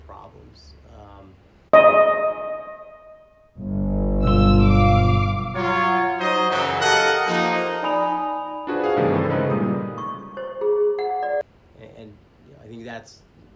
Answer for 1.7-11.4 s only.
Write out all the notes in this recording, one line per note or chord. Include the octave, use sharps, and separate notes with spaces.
D#5
G1
B1 G2 F4 E6
F5 D6
F#3 F4 C#5
F#3 D#4 C5 D#5
F#2 C#3 E3 F#3
G4 A4 A#4 D#5 F5 F#5
F3 A#3 D#4
D#4 D5 G#5 B5 D#6 F7
D4 F4 F#4 G#4 B4 C5
G#4 F5
G2 C3 D#3 E3 A3
E4 A4 C5
C#3 G#3 D#4 B4
A#2 G3 D#6
C#6
C5
G#4
F#5
D5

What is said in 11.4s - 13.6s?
and, and you know, I think that's